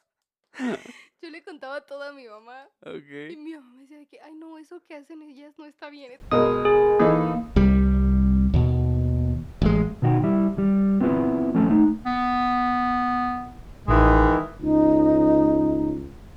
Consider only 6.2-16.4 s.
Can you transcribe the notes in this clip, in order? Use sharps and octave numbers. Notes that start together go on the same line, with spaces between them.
B2 G#3 A#4 D#6
G#4
E3 A#3 D#4 A4
C2 G3
D#2 B2
A1 G#3
B2 D#3 F#4 D#5 G5
G3 E4 E5
G3
B3 C4 E4 F4 B4
F3 A3 C4 C#4 A4
A3 D#4
B3
A1 D#3 E3 G#3
C#2 D#4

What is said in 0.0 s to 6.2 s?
yo le contaba todo a mi mamá. Y ok. mi mamá me decía de que, ay, no, eso que hacen ellas no está bien.